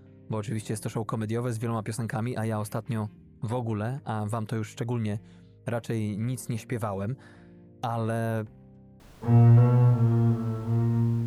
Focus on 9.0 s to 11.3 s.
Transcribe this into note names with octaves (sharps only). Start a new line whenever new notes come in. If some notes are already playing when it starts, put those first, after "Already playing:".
A#2
B2
A#2
A2
A#2